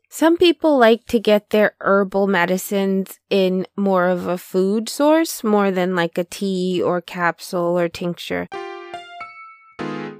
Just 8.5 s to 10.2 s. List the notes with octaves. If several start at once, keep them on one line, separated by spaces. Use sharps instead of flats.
F4 G4 G5
F5
E6 C#7
D#3 G#3 B3 F4 G#4 A4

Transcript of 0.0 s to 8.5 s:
Some people like to get their herbal medicines in more of a food source, more than like a tea or capsule or tincture.